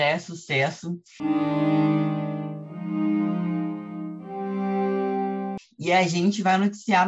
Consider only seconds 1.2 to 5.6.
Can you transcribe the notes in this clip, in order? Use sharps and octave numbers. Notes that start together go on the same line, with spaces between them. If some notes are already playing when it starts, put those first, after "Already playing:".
Already playing: D#3 G#3 D4
F3 G#3 D#4
G3 C4 G4